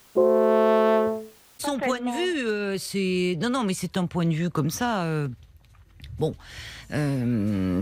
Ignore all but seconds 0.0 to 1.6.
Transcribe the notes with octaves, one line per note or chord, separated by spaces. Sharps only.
A3 F#4 C5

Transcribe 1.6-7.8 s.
son point de vue. euh, c'est non, non, mais c'est un point de vue comme ça. euh, Bon, euh,